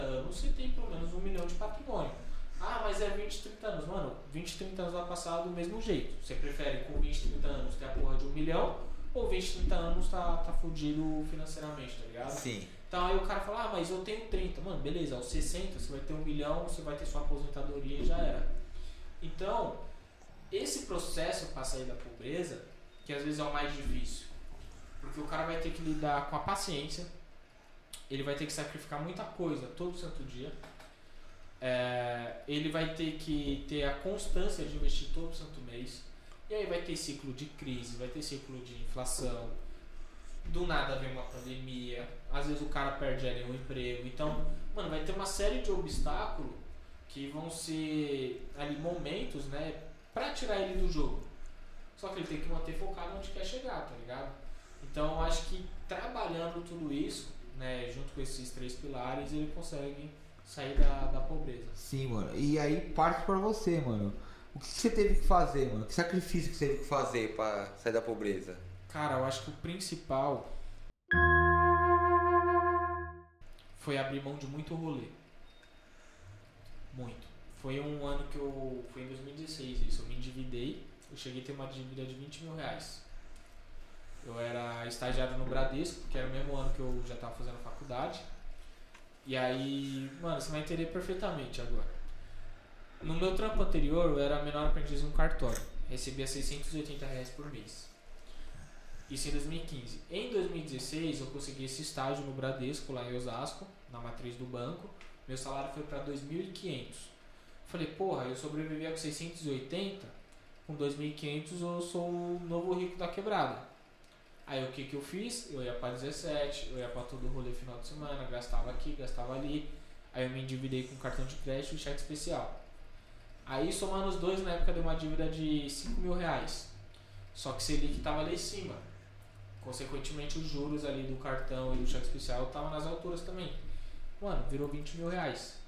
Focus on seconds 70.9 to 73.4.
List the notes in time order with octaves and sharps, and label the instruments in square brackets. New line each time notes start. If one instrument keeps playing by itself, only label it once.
[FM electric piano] E2 G#6 [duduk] F4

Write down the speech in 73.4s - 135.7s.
foi abrir mão de muito rolê. Muito. Foi um ano que eu. Foi em 2016 isso. Eu me endividei. Eu cheguei a ter uma dívida de 20 mil reais. Eu era estagiário no Bradesco, que era o mesmo ano que eu já tava fazendo faculdade. E aí, mano, você vai entender perfeitamente agora. No meu trampo anterior, eu era menor aprendiz no cartório. Recebia 680 reais por mês. Isso em 2015. Em 2016, eu consegui esse estágio no Bradesco, lá em Osasco, na matriz do banco. Meu salário foi para 2.500. Falei, porra, eu sobrevivia com 680, com 2.500 eu sou o novo rico da quebrada. Aí o que que eu fiz? Eu ia para 17, eu ia para todo o rolê final de semana, gastava aqui, gastava ali. Aí eu me endividei com cartão de crédito e cheque especial. Aí somando os dois, na época deu uma dívida de 5 mil reais. Só que Selic estava lá em cima. Consequentemente, os juros ali do cartão e do cheque especial estavam nas alturas também. Mano, virou 20 mil reais.